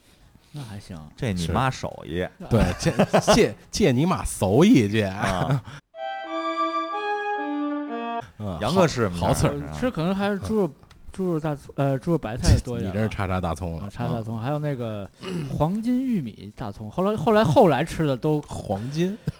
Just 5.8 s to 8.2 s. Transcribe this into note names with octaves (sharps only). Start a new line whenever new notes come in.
E5 G5
E4 D6
G#4 G#5
D4
A#3